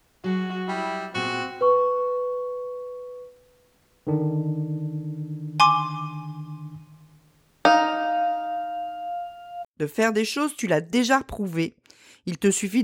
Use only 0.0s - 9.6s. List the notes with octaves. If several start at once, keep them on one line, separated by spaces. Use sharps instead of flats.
F#3 F#4 G#4
G3 E4
A#2 B3 C4 F#4 G#4
B4 C#6
D3 D#3 D4
G#5 C6 D6
D#4 F5